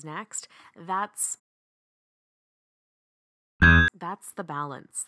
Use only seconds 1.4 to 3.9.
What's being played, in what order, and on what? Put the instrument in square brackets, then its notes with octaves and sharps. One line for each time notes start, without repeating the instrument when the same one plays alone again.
[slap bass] E2 [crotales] G6 G#6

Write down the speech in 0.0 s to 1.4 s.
next, that's,